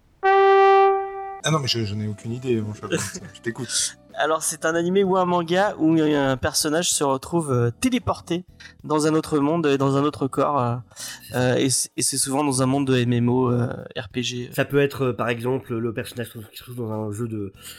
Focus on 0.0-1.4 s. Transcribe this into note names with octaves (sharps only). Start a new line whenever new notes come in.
G4